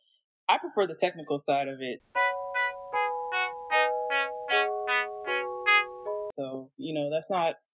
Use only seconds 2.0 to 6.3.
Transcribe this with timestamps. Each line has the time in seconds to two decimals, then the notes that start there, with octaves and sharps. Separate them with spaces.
2.15 B4 C#5 F#5 B5
2.55 B4
2.93 G#4 B4 G#5 B5
3.32 F#4
3.71 D#4 B4 D#5 G#5
4.10 C#4
4.49 C#4 G#4 D#5 F#5 C#6
4.88 B3
5.27 C#4 F#4 B4 G#5 C#6
5.66 G#4
6.05 G#4 D#5 B5